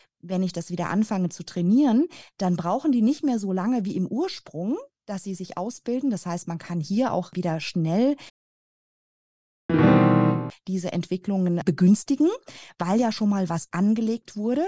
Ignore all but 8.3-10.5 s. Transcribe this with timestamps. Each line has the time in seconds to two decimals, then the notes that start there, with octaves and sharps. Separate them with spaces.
9.69 E3
9.74 D#3
9.78 B2
9.83 G3
9.87 C4